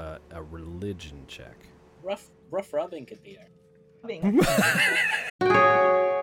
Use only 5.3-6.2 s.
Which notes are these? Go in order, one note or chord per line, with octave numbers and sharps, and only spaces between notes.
F#4 G#4 C#5 G5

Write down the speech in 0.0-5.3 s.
a, a religion check. Rough, rough rubbing could be our. rubbing.